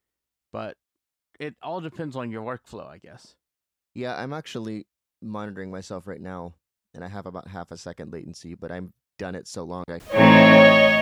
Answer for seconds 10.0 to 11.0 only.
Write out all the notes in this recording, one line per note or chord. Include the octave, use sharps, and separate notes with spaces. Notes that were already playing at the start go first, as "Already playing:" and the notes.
A2 E3 A3 C4 D#4 C#5 D#5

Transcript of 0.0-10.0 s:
but it all depends on your workflow, I guess. Yeah, I'm actually monitoring myself right now, and I have about half a second latency, but I've done it so long I